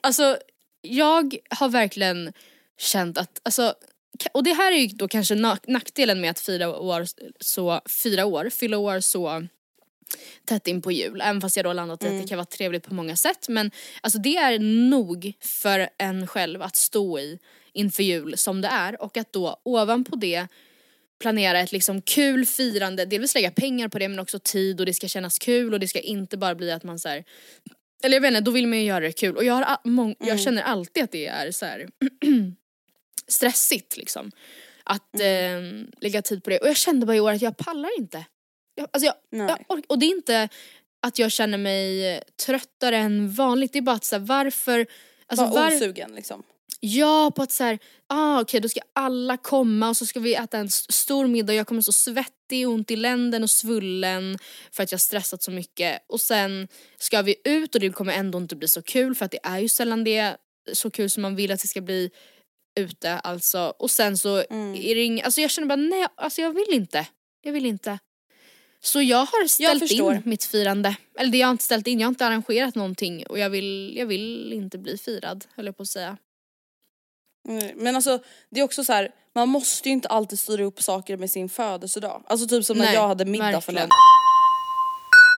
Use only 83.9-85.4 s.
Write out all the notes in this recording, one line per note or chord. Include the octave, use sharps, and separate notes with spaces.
C6
F#6